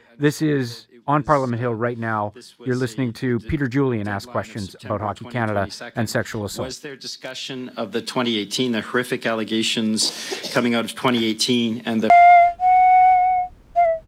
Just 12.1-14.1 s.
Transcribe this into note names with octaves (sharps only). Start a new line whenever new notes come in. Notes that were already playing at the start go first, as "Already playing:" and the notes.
Already playing: F5
F#5
F5
E5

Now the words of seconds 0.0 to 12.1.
This is on Parliament Hill right now. You're listening to Peter Julian ask questions about Hockey Canada and sexual assault. Was there discussion of the 2018, the horrific allegations coming out of 2018, and the